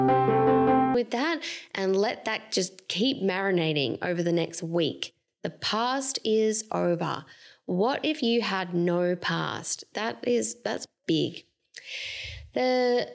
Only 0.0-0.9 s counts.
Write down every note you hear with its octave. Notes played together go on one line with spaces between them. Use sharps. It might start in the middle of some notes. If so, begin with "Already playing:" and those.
Already playing: C3 G4
C4
A3
C4
C4